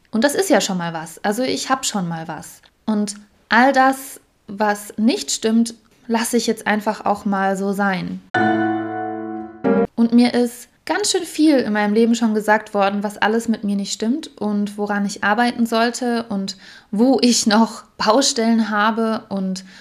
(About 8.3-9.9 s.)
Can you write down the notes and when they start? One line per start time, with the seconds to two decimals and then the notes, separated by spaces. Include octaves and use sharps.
8.34 A2 E4 F4 F#5 F#6 A6
9.64 G3 A#3 C#4